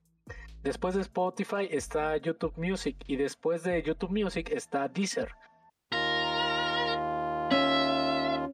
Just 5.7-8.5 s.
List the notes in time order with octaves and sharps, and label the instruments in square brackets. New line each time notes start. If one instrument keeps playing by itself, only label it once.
[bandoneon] D#2 F4 [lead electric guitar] A#4
[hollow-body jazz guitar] C#4 [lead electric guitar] E5